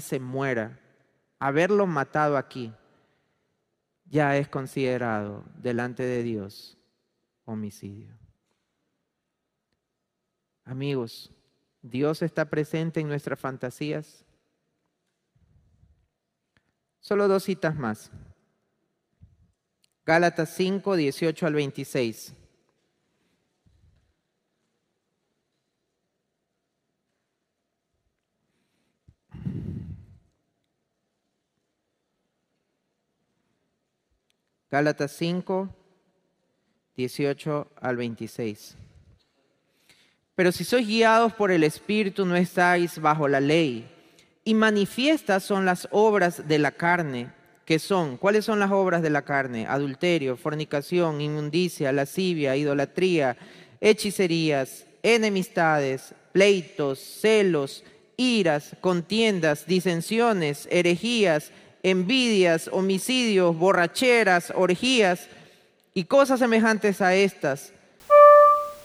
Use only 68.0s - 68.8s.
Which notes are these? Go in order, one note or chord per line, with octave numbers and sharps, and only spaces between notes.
D5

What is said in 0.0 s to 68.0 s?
se muera, haberlo matado aquí, ya es considerado delante de Dios homicidio. Amigos, Dios está presente en nuestras fantasías. Solo dos citas más. Gálatas 5, 18 al 26. Gálatas 5, 18 al 26. Pero si sois guiados por el Espíritu, no estáis bajo la ley. Y manifiestas son las obras de la carne que son, ¿cuáles son las obras de la carne? Adulterio, fornicación, inmundicia, lascivia, idolatría, hechicerías, enemistades, pleitos, celos, iras, contiendas, disensiones, herejías, envidias, homicidios, borracheras, orgías y cosas semejantes a estas,